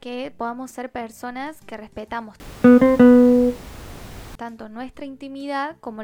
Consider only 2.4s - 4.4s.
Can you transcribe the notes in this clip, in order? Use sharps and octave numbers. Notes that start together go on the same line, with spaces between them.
B3
C4
B3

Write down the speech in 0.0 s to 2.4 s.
que podamos ser personas que respetamos